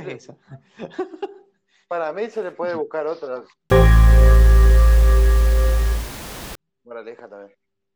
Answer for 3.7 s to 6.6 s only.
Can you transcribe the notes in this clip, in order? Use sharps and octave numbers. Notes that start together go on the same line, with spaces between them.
A1 G4 C5 D6 G#6 A#6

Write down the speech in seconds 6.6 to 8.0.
moraleja también.